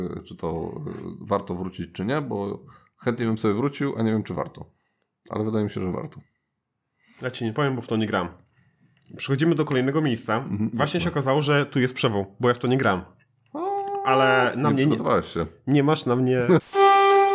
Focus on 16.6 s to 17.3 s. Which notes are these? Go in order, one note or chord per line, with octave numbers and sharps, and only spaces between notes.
G4